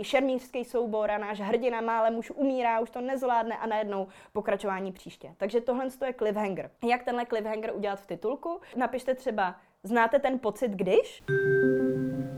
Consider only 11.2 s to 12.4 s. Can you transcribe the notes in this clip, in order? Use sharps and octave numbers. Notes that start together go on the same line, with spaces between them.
C#3 G4
C#3
C4
C4
C#3
C#3